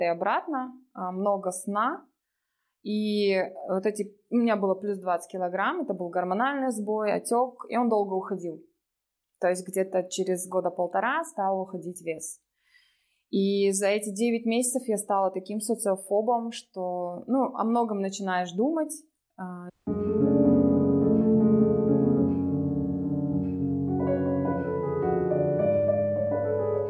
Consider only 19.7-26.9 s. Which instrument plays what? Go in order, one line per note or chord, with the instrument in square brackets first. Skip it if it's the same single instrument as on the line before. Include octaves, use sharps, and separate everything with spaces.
[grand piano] F#2 G#3
A3
C#3 C#4
D4
F#2 B3
C#3 G#3
F2 A3
A3
C#3
G#3
F2 A3
C#3 C#4
B3
F#2 C#4
D3
F#2
D3
F#2
C#3
F#2 F#4
B4
C#5
C#3
C#5
F2 B4
A4
D3
G#4
F2 F#4
D3 D5
G#2 D5
D5
G#2 C#5
B4
A4
G#4
C#5